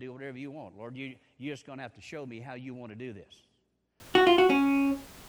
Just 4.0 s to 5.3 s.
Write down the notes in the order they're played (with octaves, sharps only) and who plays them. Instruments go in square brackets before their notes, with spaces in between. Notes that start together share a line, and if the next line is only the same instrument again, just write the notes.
[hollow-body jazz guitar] F#4
F4
F#4
C#4